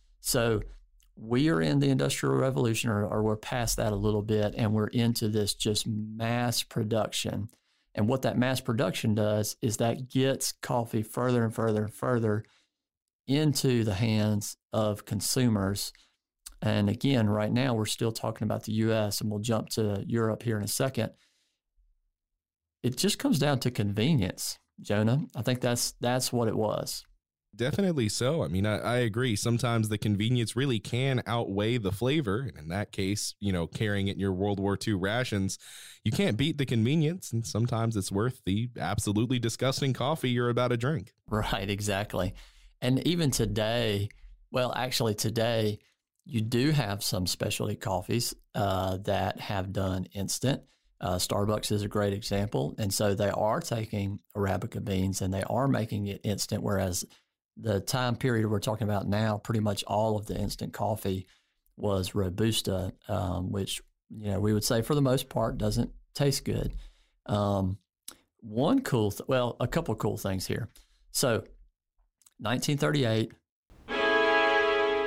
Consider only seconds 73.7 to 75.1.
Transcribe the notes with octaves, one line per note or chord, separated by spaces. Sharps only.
C#4 E4 G#4 A4 G#5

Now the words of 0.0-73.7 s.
So we are in the industrial revolution or, or, we're past that a little bit and we're into this just mass production and what that mass production does is that gets coffee further and further and further into the hands of consumers. And again right now we're still talking about the us and we'll jump to europe here in a second. It just comes down to convenience jonah. I think that's that's what it was Definitely so. I mean, I, I, agree. Sometimes the convenience really can outweigh the flavor. And in that case, you know, carrying it in your World War II rations, you can't beat the convenience. And sometimes it's worth the absolutely disgusting coffee you're about to drink. Right, exactly. And even today, well, actually, today, you do have some specialty coffees uh, that have done instant. Uh, Starbucks is a great example. And so they are taking Arabica beans and they are making it instant, whereas the time period we're talking about now, pretty much all of the instant coffee was Robusta, um, which you know we would say for the most part doesn't taste good. Um, one cool, th- well, a couple cool things here. So, 1938,